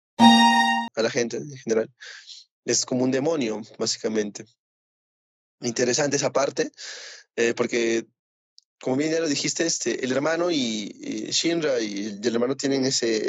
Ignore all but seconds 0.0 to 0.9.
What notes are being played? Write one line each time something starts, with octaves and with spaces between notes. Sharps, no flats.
A#3 G5 G#5 A#5